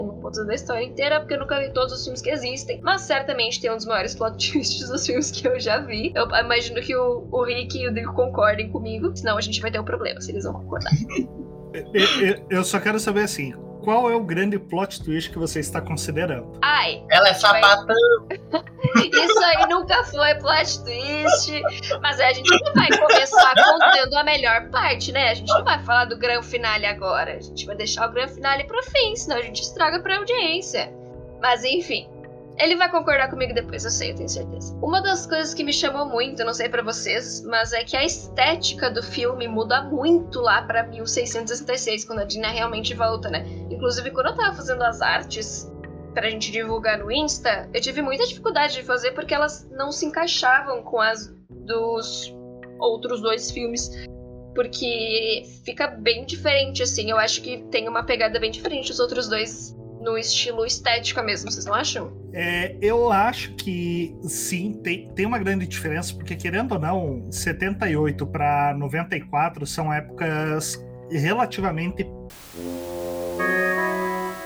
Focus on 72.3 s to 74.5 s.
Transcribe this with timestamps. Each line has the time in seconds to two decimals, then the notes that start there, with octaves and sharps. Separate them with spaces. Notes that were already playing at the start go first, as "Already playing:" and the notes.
72.55 F2
73.39 F#3 C#5 D#5
73.77 E4